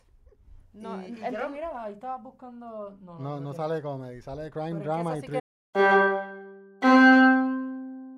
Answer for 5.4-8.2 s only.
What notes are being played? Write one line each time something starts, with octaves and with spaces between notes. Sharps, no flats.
G3
C4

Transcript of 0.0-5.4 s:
No, y, y ent- yo, mira, ahí estabas buscando... No, No, no sale comedy, sale crime, Pero es que drama esa y sí que